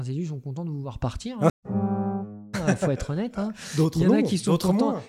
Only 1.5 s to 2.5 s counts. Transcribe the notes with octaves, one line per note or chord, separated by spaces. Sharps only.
G#2 G3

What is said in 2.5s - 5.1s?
Il faut être honnête. hein. D'autres Il y en a non, qui sont contents, moins.